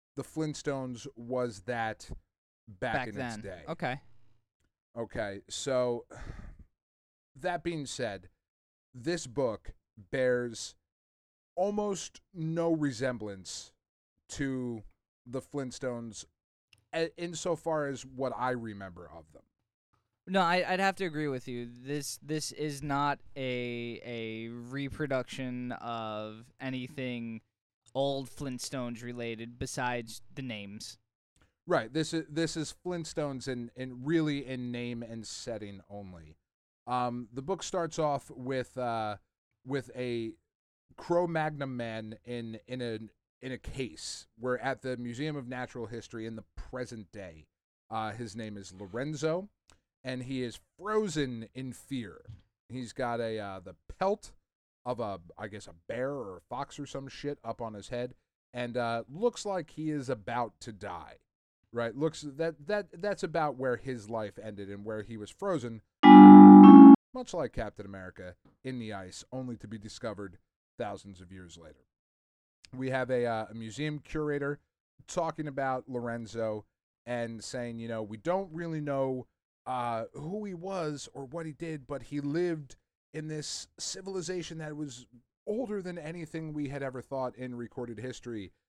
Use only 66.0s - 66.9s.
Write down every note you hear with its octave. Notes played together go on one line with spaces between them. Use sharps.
G3 B3 D4 F4 G#5
A3 C#4 E4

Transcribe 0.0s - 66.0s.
the Flintstones was that back, Back in then. its day. Okay. Okay, so that being said, this book bears almost no resemblance to the Flintstones insofar as what I remember of them. No, I, I'd have to agree with you. This this is not a a reproduction of anything old Flintstones related besides the names. Right. This is this is Flintstones in, in really in name and setting only. Um, the book starts off with uh, with a Cro-Magnon man in in a in a case. We're at the Museum of Natural History in the present day. Uh, his name is Lorenzo, and he is frozen in fear. He's got a uh, the pelt of a I guess a bear or a fox or some shit up on his head, and uh, looks like he is about to die right looks that that that's about where his life ended and where he was frozen